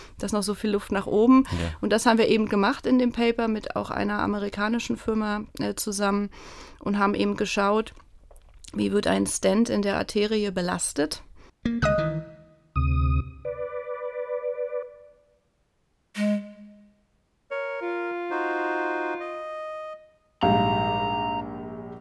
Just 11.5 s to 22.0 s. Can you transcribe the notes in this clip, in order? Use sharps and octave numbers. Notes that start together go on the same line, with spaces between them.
A#3
C2 D3 G#3 D#5 D#6 F#6
D#3 E3
D2 C3 D#6
B4 D5
G#3
A#4 C#5
F4
D#4 F#4 C5
D#5
A#1 G#2 G3 F5 A#5